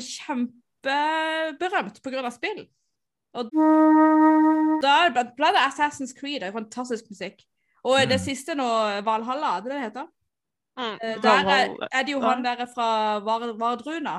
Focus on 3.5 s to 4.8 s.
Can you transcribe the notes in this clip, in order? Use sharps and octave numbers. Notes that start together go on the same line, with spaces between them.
D#4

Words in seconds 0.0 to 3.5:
er kjempeberømt pga. spill. Og